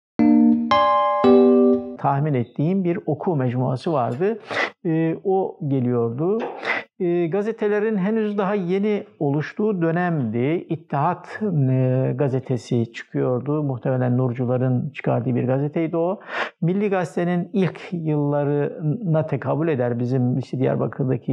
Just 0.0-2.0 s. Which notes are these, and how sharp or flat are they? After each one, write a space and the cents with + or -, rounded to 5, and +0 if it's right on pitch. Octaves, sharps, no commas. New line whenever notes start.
A#3 +0 D4 +35
D5 +0 G#5 -10 C6 +0
B3 +0 G4 +0 D5 +0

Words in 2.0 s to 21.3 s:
tahmin ettiğim bir oku mecmuası vardı. Ee, o geliyordu. Ee, gazetelerin henüz daha yeni oluştuğu dönemdi. İttihat e, gazetesi çıkıyordu. Muhtemelen Nurcuların çıkardığı bir gazeteydi o. Milli Gazete'nin ilk yıllarına tekabül eder bizim işte Diyarbakır'daki